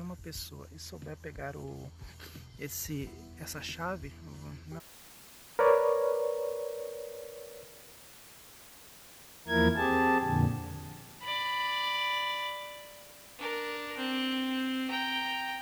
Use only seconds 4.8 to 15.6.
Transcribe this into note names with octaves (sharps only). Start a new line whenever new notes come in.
A#4 B4 C#5 D5
E2 F3 A#3 E4 A#4 G#6
C4 G4 G#4 A5
F2 A#2 D3
D5 B5
D4 A#4
C4
G5 A#5